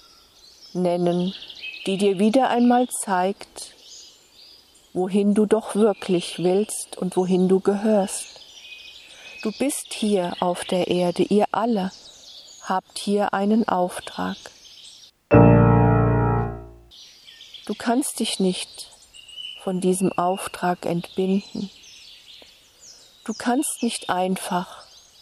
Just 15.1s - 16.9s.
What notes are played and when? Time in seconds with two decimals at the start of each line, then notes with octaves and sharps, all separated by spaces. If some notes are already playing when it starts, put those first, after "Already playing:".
15.31 A#1 D3 A3 A#4 D5 E7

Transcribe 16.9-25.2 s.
Du kannst dich nicht von diesem Auftrag entbinden. Du kannst nicht einfach